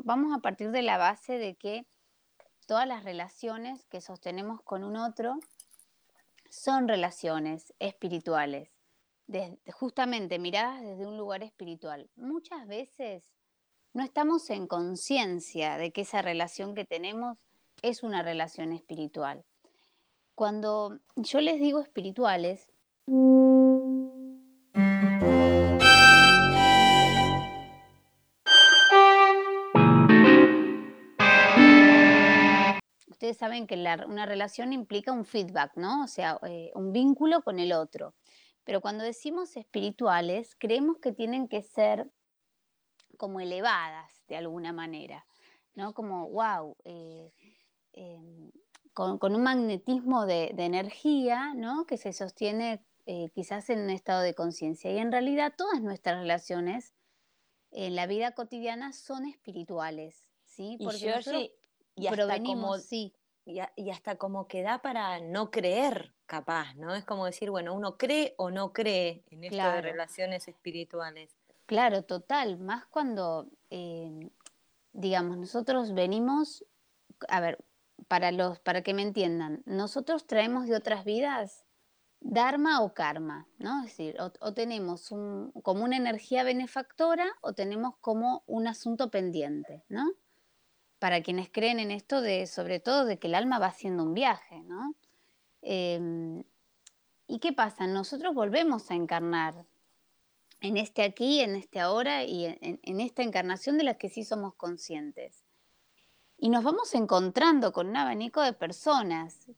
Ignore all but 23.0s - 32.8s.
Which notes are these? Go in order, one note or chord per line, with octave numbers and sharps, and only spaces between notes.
C4
G3
F2 C4
F#1 G5 E6 G6
G5 B5
G6
G4
C#2 A#2 E3 G#4
A3 D#4 F#4 A4
C#4 D#4 F#4 G4 C5
G3 G#3 C5 D6 D#6
B3 D4 A4
A5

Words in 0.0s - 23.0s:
Vamos a partir de la base de que todas las relaciones que sostenemos con un otro son relaciones espirituales, justamente miradas desde un lugar espiritual. Muchas veces no estamos en conciencia de que esa relación que tenemos es una relación espiritual. Cuando yo les digo espirituales,